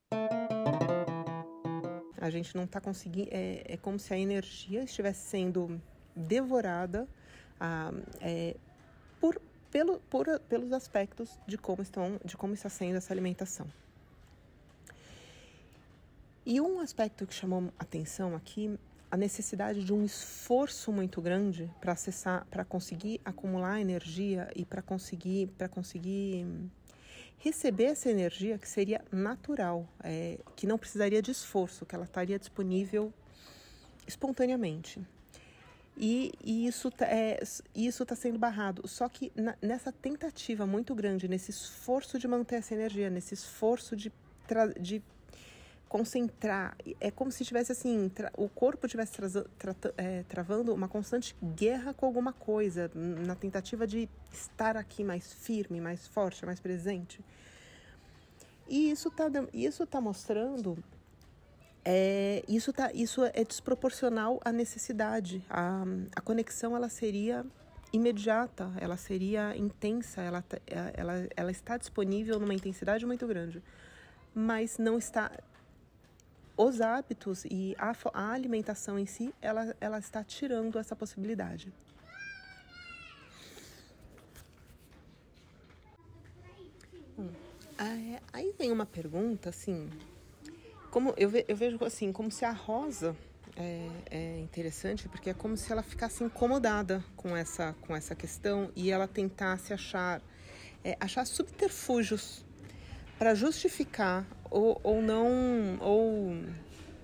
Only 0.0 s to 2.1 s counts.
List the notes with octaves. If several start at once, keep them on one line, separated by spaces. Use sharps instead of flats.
A3
A#3
A3
D3
D#3
E3
F3
E3
E3
E3
F3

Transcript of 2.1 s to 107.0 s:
A gente não está conseguindo. É, é, como se a energia estivesse sendo devorada ah, é, por, pelo, por, pelos aspectos de como, estão, de como está sendo essa alimentação. E um aspecto que chamou atenção aqui a necessidade de um esforço muito grande para acessar, para conseguir acumular energia e para conseguir, para conseguir receber essa energia que seria natural, é, que não precisaria de esforço, que ela estaria disponível espontaneamente. E, e isso está é, tá sendo barrado. Só que na, nessa tentativa muito grande, nesse esforço de manter essa energia, nesse esforço de, de concentrar. É como se tivesse assim, o corpo estivesse tra é, travando uma constante guerra com alguma coisa, na tentativa de estar aqui mais firme, mais forte, mais presente. E isso está isso tá mostrando. É, isso, tá, isso é desproporcional à necessidade. A, a conexão ela seria imediata, ela seria intensa, ela, ela, ela está disponível numa intensidade muito grande, mas não está. Os hábitos e a, a alimentação em si, ela, ela está tirando essa possibilidade. Hum, aí vem uma pergunta assim, como eu, ve, eu vejo assim, como se a rosa é, é, interessante porque é como se ela ficasse incomodada com essa, com essa questão e ela tentasse achar, é, achar subterfúgios para justificar ou, ou não ou